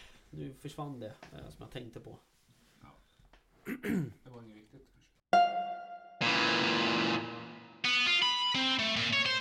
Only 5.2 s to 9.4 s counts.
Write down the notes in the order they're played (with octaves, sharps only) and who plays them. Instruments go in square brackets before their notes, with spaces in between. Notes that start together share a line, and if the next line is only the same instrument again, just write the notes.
[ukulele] F5
[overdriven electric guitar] A#2 E3
[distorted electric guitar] B3
F4
B5
C4
A3
A#2
C#5
C5